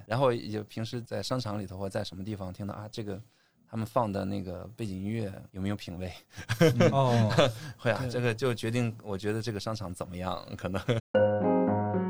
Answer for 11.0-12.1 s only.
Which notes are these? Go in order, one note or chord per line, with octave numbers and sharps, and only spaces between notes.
G#2 C5
F#3 C4 D#4 G#4
G#2
F#3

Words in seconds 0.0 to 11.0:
然后也平时在商场里头或在什么地方听到啊，这个他们放的那个背景音乐有没有品味？哦，会啊，这个就决定我觉得这个商场怎么样，可能。